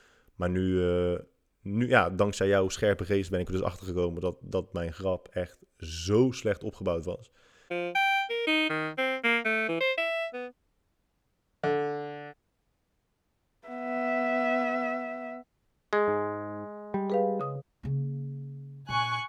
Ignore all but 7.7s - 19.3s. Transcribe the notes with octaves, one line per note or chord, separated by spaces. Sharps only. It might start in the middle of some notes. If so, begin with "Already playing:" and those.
F3
G5
A#4
D#4
D#3
C4
A#3
A3
E3
C5
E5
B3
D3
B3 E5
G#3 G#4
G#2
G3
G#4 B4 F5
C#3 D#6
C#3 A#3
A#2 G#5 C#6 F#6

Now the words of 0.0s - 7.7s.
Maar nu, uh, nu, ja, dankzij jouw scherpe geest ben ik er dus achter gekomen dat, dat mijn grap echt zo slecht opgebouwd was.